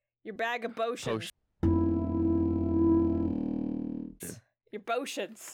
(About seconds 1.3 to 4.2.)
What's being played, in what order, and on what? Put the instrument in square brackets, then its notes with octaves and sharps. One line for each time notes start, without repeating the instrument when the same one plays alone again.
[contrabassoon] D#1 [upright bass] F2 B3 [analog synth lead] E4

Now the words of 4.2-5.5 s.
Potion. Your potions.